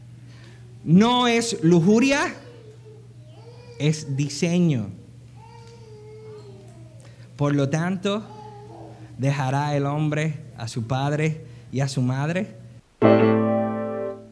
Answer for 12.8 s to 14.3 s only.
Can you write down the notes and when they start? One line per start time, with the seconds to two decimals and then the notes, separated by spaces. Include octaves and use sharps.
13.02 A2 A3 C4 G4 D5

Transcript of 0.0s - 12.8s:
No es lujuria, es diseño. Por lo tanto, dejará el hombre a su padre y a su madre